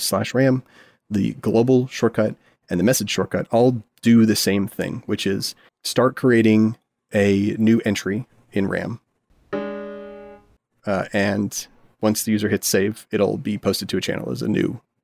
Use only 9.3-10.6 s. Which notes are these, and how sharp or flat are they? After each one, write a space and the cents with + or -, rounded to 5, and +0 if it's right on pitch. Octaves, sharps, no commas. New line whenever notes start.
G#3 -15 D4 -25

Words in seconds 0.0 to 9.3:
slash RAM, the global shortcut, and the message shortcut, all do the same thing, which is start creating a new entry in RAM,